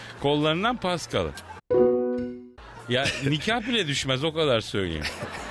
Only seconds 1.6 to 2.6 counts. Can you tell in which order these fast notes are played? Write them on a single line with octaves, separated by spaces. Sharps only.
B4 F#4 B3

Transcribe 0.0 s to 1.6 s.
Kollarından Pascal'ı.